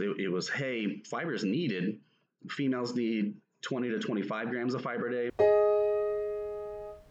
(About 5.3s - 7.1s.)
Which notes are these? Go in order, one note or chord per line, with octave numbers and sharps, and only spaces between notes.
G#4 D#5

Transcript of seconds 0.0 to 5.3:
It, it was, hey, fiber is needed. Females need 20 to 25 grams of fiber a day.